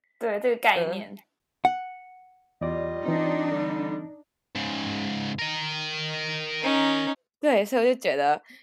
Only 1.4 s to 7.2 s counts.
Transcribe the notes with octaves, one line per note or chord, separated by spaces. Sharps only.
F#5
E2 G3 F4 D5 D#5
E3 C4 D4 D#4
D3 G3
G#2 C#3
A#4 D#5
C#4 D#4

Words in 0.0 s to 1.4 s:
对这个概念，